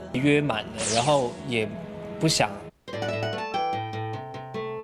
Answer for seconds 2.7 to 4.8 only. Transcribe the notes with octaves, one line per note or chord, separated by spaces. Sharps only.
C5
A2 D5
F#5
A2 E5
F#5
A3
A5
E3 G5
A2
A2
C3
C3
A3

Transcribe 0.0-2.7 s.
约满了，然后也不想